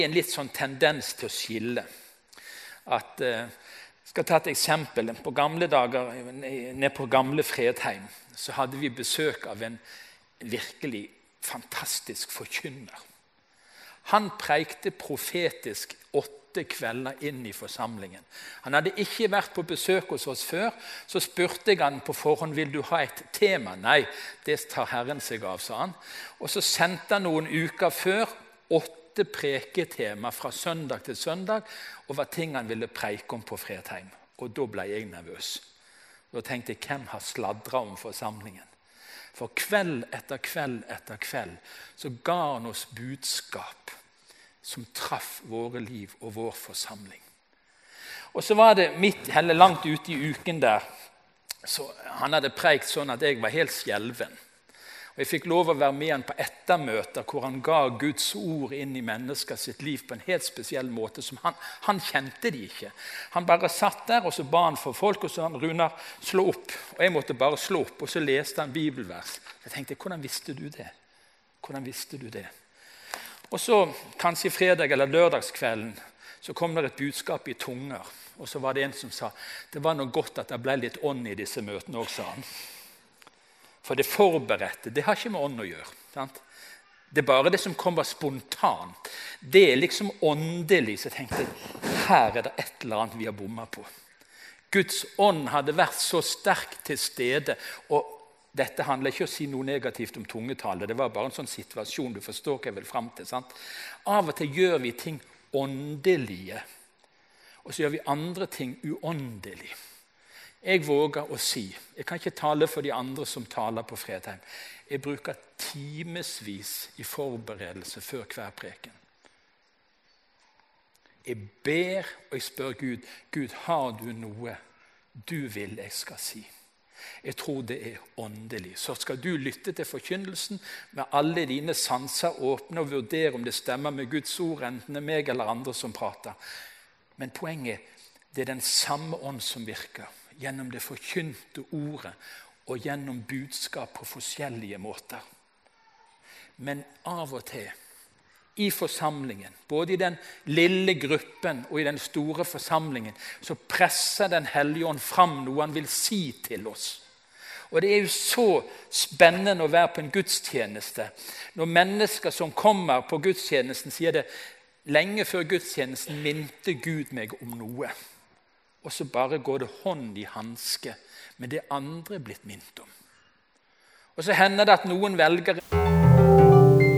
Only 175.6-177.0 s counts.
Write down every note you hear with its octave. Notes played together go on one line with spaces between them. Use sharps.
E2
A5
C3
G3
D3
D5
C7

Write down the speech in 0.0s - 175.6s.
en litt sånn tendens til å skille. At, eh, jeg skal ta et eksempel. På gamle dager, Nede på gamle Fredheim så hadde vi besøk av en virkelig fantastisk forkynner. Han preikte profetisk åtte kvelder inn i forsamlingen. Han hadde ikke vært på besøk hos oss før. Så spurte jeg han på forhånd vil du ha et tema. Nei, det tar Herren seg av, sa han. Og Så sendte han noen uker før åtte preketema fra søndag til søndag over ting han ville preike om på Fredheim. Og Da ble jeg nervøs. Da tenkte jeg hvem har sladra om forsamlingen? For kveld etter kveld etter kveld så ga han oss budskap som traff våre liv og vår forsamling. Og så var det midt, eller langt ute i uken der så Han hadde preikt sånn at jeg var helt skjelven. Og Jeg fikk lov å være med han på ettermøter hvor han ga Guds ord inn i mennesker sitt liv på en helt spesiell måte. som Han, han kjente de ikke. Han bare satt der og så ba han for folk, og så han Runar, slå opp. Og Jeg måtte bare slå opp, og så leste han bibelvers. Jeg tenkte, Hvordan visste du det? Hvordan visste du det? Og så, Kanskje fredag eller lørdagskvelden så kom det et budskap i tunger. Og så var det en som sa det var noe godt at det ble litt ånd i disse møtene òg, sa han. For det forberedte det har ikke med ånd å gjøre. Sant? Det er bare det som kommer spontant. Det er liksom åndelig. Så jeg tenkte her er det et eller annet vi har bomma på. Guds ånd hadde vært så sterkt til stede. og dette handler ikke om å si noe negativt om tungetale. Det var bare en sånn situasjon du forstår hva jeg vil frem til. Sant? Av og til gjør vi ting åndelige, og så gjør vi andre ting uåndelige. Jeg våger å si Jeg kan ikke tale for de andre som taler på Fredheim. Jeg bruker timevis i forberedelse før hver preken. Jeg ber og jeg spør Gud Gud, har du noe du vil jeg skal si. Jeg tror det er åndelig. Så skal du lytte til forkynnelsen med alle dine sanser åpne og vurdere om det stemmer med Guds ord, enten det er meg eller andre som prater. Men poenget det er den samme ånd som virker gjennom det forkynte ordet og gjennom budskap på forskjellige måter. Men av og til i forsamlingen, både i den lille gruppen og i den store forsamlingen, så presser Den hellige ånd fram noe han vil si til oss. Og Det er jo så spennende å være på en gudstjeneste når mennesker som kommer på gudstjenesten, sier det lenge før gudstjenesten minte Gud meg om noe. Og så bare går det hånd i hanske med det andre er blitt minnet om. Og Så hender det at noen velger